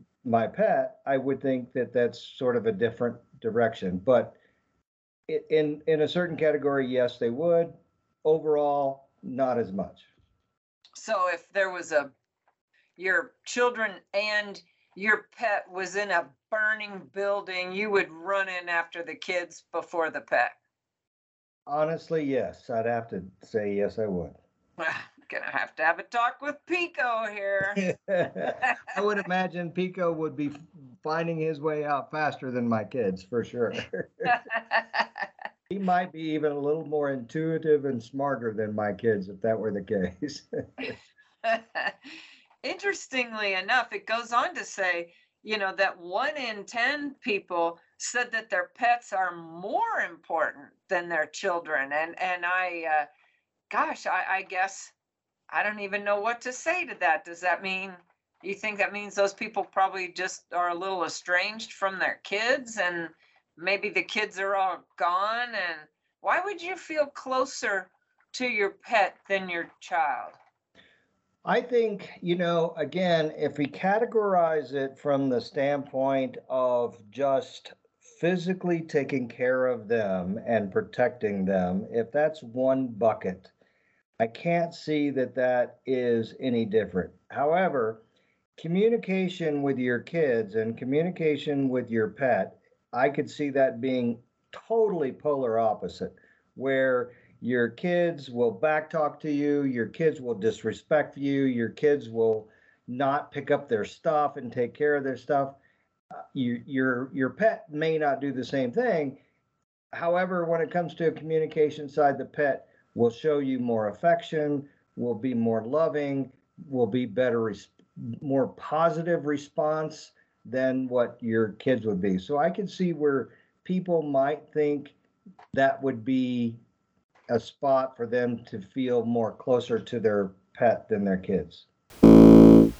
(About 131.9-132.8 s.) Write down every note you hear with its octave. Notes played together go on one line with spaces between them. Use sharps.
A1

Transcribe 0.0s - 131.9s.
my pet, I would think that that's sort of a different direction. But in in a certain category, yes, they would. Overall, not as much. So if there was a your children and your pet was in a burning building, you would run in after the kids before the pet. Honestly, yes. I'd have to say yes, I would. Gonna have to have a talk with Pico here. I would imagine Pico would be finding his way out faster than my kids for sure. he might be even a little more intuitive and smarter than my kids if that were the case. Interestingly enough, it goes on to say, you know, that one in 10 people said that their pets are more important than their children. And, and I, uh, gosh, I, I guess I don't even know what to say to that. Does that mean You think that means those people probably just are a little estranged from their kids and maybe the kids are all gone and why would you feel closer to your pet than your child? I think, you know, again, if we categorize it from the standpoint of just physically taking care of them and protecting them, if that's one bucket, I can't see that that is any different. However, communication with your kids and communication with your pet, I could see that being totally polar opposite, where your kids will backtalk to you, your kids will disrespect you, your kids will not pick up their stuff and take care of their stuff. Uh, you, your your pet may not do the same thing. However, when it comes to a communication side, the pet will show you more affection, will be more loving, will be better, res- more positive response than what your kids would be. So I can see where people might think that would be a spot for them to feel more closer to their pet than their kids.